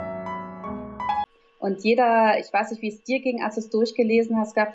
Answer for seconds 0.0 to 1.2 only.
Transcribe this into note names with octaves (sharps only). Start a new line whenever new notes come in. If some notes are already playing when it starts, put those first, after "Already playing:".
Already playing: G#1 F#2 F#3 E5
B5
C#2 B2 G#3 C#6
B5
G#5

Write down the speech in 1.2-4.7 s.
Und jeder, ich weiß nicht, wie es dir ging, als du es durchgelesen hast, gab